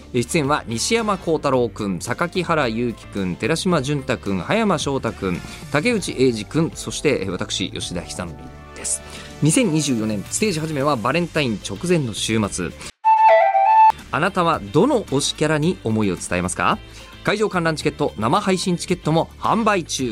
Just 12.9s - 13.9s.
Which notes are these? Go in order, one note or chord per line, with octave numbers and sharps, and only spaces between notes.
A5
A5
E5
G5
G5
A5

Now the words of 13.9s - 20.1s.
あなたはどの推しキャラに思いを伝えますか？会場観覧チケット生配信チケットも販売中。